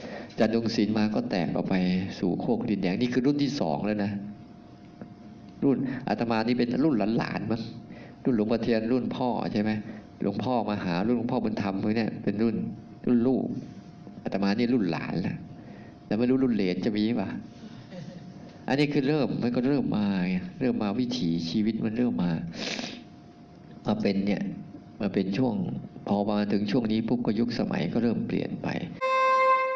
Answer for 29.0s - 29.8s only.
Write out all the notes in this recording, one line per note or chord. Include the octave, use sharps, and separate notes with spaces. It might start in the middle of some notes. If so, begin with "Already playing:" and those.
Already playing: C5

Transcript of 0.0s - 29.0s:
จันดงศิลมาก็แตกออกไปสู่โคกดินแดงนี่คือรุ่นที่สองแล้วนะรุ่นอาตมานี่เป็นรุ่นหลานๆมั้งรุ่นหลวงพ่อเทียนรุ่นพ่อใช่ไหมหลวงพ่อมาหารุ่นหลวงพ่อบุญธรรมเนี้ยเป็นรุ่นรุ่นลูกอาตมานี่รุ่นหลานแล้วแล้วไม่รู้รุ่นเหลนจะมีป่ะอันนี้คือเริ่มมันก็เริ่มมาเริ่มมาวิถีชีวิตมันเริ่มมามาเป็นเนี่ยมาเป็นช่วงพอมาถึงช่วงนี้ปุ๊บก็ยุคสมัยก็เริ่มเปลี่ยนไป